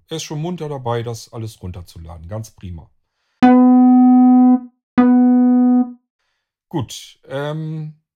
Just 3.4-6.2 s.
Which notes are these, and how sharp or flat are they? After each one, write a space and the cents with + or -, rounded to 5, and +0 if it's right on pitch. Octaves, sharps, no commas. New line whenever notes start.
B3 +30
B3 +10